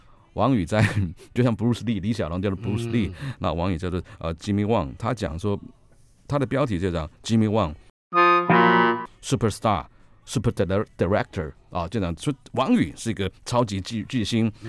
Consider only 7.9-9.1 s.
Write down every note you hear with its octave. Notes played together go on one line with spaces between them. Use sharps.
F3 D#6
A#2 F3 F#3 B5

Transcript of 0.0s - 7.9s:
王宇在 就像 Bruce Lee，李小龙叫做 Bruce Lee，、那王宇叫做呃 Jimmy Wang。他讲说，他的标题就讲 Jimmy Wang